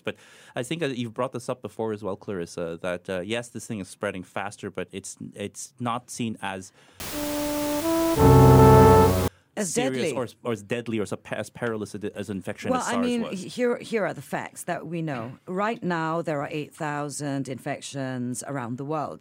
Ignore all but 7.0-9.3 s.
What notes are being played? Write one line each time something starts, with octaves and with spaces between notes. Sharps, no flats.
D4
E4
C2 F#2 C3 A4
A4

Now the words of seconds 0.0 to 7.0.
But I think uh, you've brought this up before as well, Claressa, that uh, yes, this thing is spreading faster, but it's it's not seen as